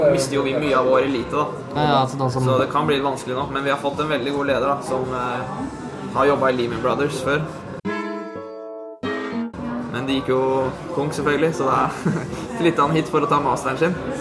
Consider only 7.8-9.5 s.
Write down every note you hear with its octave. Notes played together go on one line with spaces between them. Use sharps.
G#3 D#4 E4 A4
C#5
G#2 A3 C4 G#4 D#5
A#3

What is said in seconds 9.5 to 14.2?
Men de gikk jo konk, selvfølgelig, så da flytta han hit for å ta masteren sin.